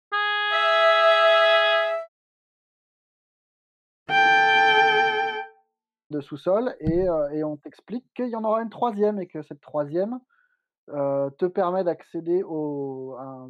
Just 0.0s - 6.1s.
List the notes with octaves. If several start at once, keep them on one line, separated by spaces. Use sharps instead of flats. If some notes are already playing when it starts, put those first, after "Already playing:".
G#4
E5
A4 G5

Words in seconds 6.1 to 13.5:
de sous-sol. Et, euh, et, on t'explique qu'il y en aura une troisième et que cette troisième te permet d'accéder à un